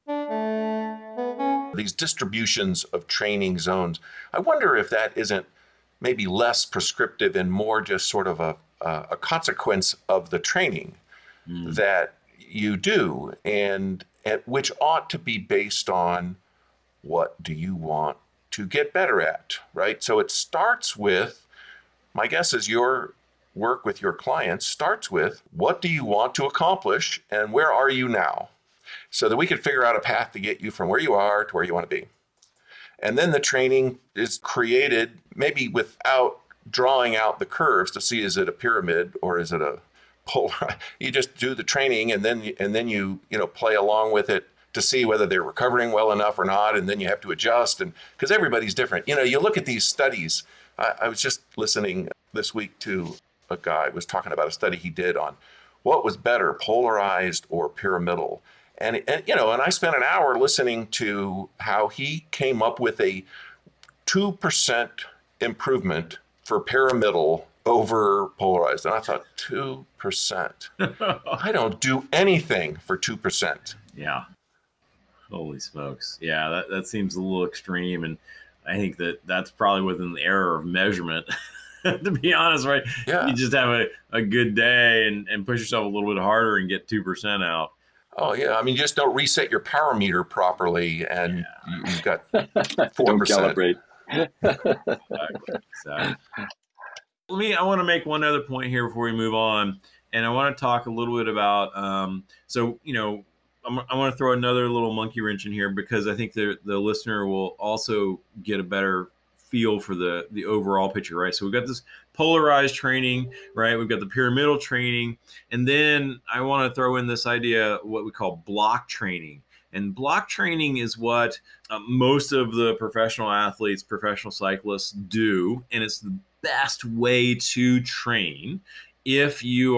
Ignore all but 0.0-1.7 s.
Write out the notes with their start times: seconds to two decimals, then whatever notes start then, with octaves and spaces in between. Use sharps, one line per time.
0.08 D4
0.30 A3
1.17 B3
1.39 C#4